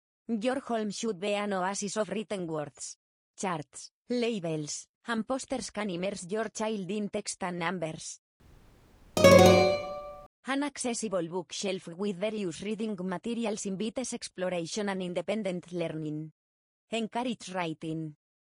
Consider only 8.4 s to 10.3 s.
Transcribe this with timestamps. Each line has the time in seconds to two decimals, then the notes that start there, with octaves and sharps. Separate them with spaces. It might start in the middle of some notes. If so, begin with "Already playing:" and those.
9.17 D#5
9.24 C#5
9.31 C5
9.39 F#4
9.46 D5